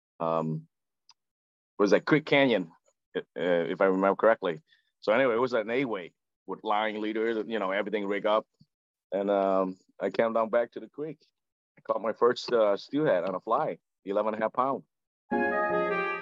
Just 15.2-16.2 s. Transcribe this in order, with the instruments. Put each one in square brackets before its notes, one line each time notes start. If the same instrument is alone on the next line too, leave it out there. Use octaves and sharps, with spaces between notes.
[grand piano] G#3 C#4 F4 [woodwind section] G#5
[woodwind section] D#5
[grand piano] F3 [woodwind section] G#4
[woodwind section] G4